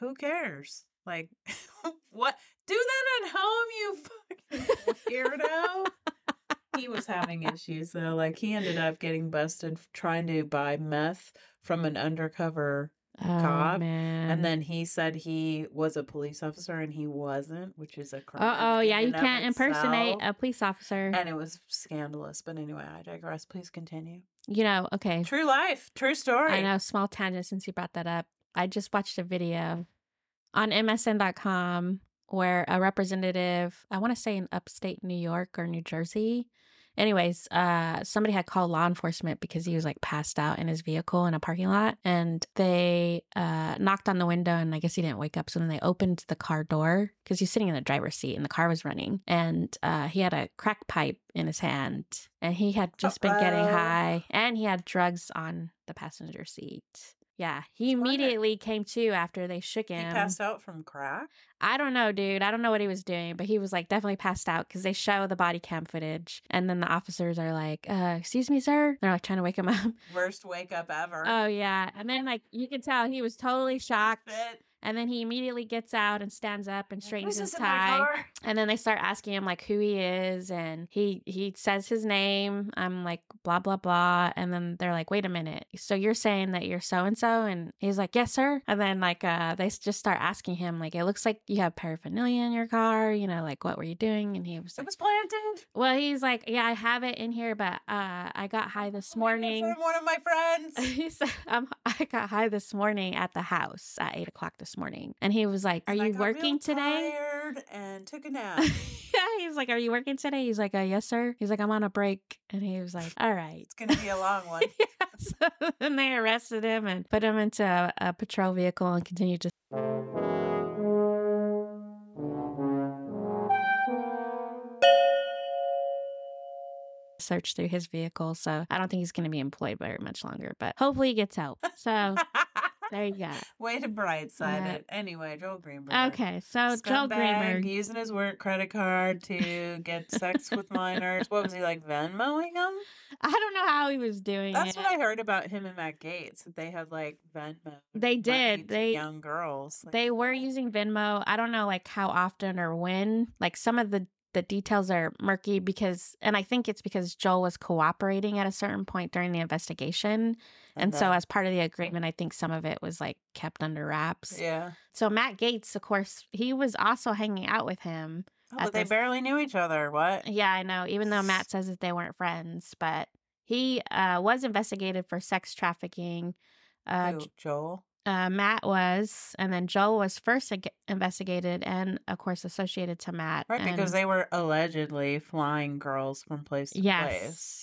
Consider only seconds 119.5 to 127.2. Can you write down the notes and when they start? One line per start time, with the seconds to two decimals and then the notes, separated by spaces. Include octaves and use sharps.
119.73 A2 C3
120.14 F#2 B2 E3 G#3
120.78 G#3
122.16 C#2 B2 D3
122.56 C#3 C#4
123.06 F#2 A#2 F#3 G#3
123.49 G5
123.87 A#3 B3
124.82 C#5 F5 F#7